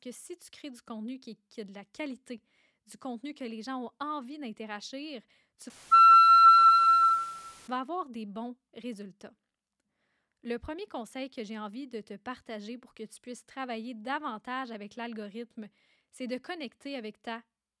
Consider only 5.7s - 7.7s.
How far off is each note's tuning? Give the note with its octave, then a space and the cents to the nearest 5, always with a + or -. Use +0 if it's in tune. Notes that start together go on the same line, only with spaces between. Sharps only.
E6 +40